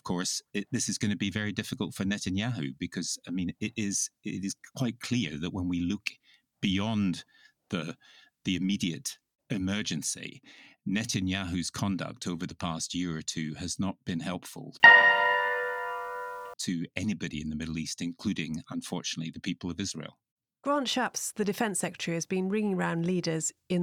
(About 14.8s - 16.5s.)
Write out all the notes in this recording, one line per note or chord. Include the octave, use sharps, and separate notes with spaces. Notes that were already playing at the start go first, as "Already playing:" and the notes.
B4 D5 F5 A#5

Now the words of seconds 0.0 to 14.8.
course, it, this is going to be very difficult for Netanyahu because I mean it is it is quite clear that when we look beyond the the immediate emergency, Netanyahu's conduct over the past year or two has not been helpful